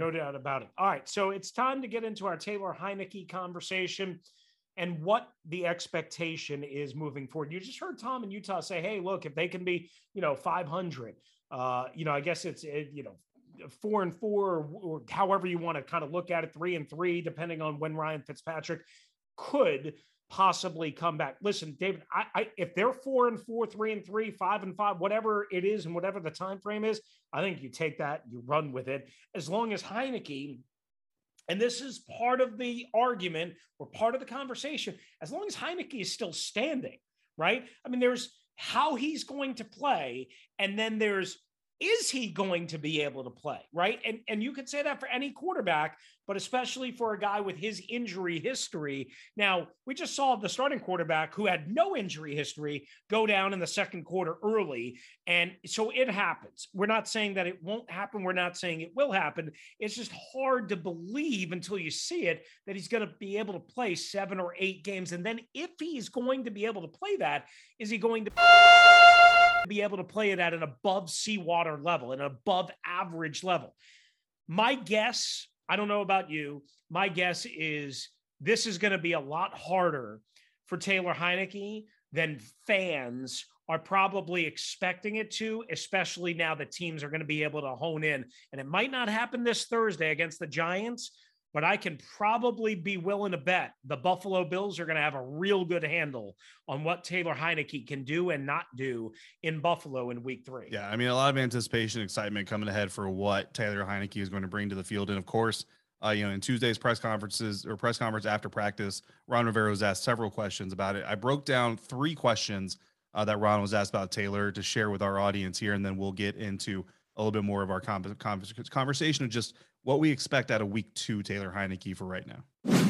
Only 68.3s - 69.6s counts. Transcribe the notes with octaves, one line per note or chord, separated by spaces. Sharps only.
F5